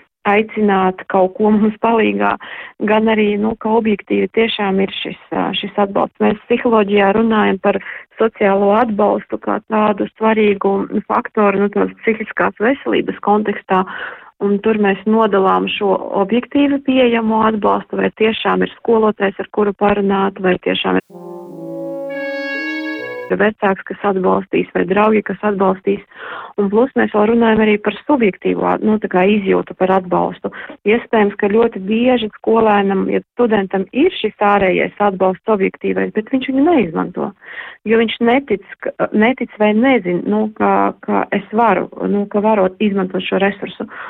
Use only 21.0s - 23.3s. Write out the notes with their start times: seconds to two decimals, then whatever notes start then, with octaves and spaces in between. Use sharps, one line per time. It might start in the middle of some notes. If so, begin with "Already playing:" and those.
21.11 F3 G3
21.47 E3 C#4
22.11 D4 C#5
22.54 D#4 A4
22.98 B2 B4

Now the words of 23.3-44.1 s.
ir vecāks, kas atbalstīs, vai draugi, kas atbalstīs. Un plus mēs vēl runājam arī par subjektīvo, nu, tā kā izjūtu par atbalstu. Iespējams, ka ļoti bieži skolēnam, ja studentam ir šis ārējais atbalsts objektīvais, bet viņš viņu neizmanto, jo viņš netic, netic vai nezin, nu, ka, ka es varu, nu, ka varu izmantot šo resursu.